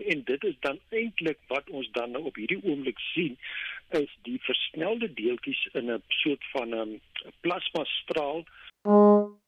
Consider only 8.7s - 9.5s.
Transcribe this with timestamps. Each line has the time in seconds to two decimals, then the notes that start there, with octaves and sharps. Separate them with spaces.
8.86 G#3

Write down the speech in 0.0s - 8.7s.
En dit is dan eintlik wat ons dan nou op hierdie oomblik sien is die versnelde deeltjies in 'n soort van 'n um, plasma straal